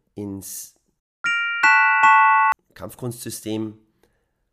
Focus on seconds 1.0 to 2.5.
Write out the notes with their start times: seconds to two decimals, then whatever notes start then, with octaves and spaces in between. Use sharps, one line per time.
1.24 F6 A#6 D7 F7
1.63 A5 C#6 F#6 B6 E7
2.03 A5 C#6 F#6 B6 E7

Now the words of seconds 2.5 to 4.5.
Kampfkunstsystem,